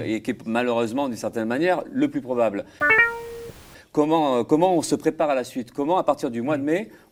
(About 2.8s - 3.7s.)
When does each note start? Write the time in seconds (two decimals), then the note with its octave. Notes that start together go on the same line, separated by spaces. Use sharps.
2.81 D4
2.90 A4
2.98 A#4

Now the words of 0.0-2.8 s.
Et qui est malheureusement d'une certaine manière le plus probable.